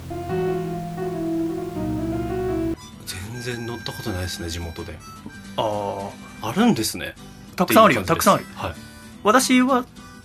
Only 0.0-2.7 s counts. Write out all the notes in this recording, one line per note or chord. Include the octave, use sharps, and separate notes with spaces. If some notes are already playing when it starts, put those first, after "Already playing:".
Already playing: F2 C3 E3
F4
G#2 E3 G3 F#4
F4
F4
F#4
F4
E4
E4
F4
F#4
F4
C2 A#2 F#3 D#4
E4
F4
F#4
E4